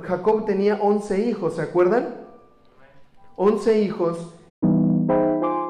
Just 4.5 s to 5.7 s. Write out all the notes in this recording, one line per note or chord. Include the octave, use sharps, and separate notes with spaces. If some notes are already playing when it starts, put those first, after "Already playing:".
E3 G3 B3 D#4
D#4 G#4 C5 E5 G5 B5
F4 C5 G#5 C6 D6